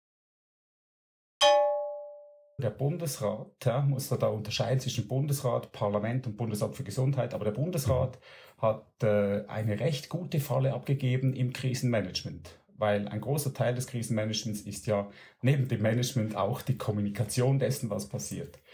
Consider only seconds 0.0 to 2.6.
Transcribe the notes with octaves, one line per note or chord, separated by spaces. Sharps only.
D5 G#5 C#6 G7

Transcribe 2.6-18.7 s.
der Bundesrat, ja, muss da, da unterscheiden zwischen Bundesrat, Parlament und Bundesamt für Gesundheit, aber der Bundesrat hat äh, eine recht gute Falle abgegeben im Krisenmanagement weil ein großer Teil des Krisenmanagements ist ja neben dem Management auch die Kommunikation dessen, was passiert.